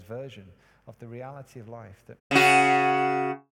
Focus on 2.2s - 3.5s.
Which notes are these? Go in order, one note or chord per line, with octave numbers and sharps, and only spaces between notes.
C#3 F#4